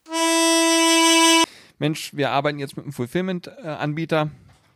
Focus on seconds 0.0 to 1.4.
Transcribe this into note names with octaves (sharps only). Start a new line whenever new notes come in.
E4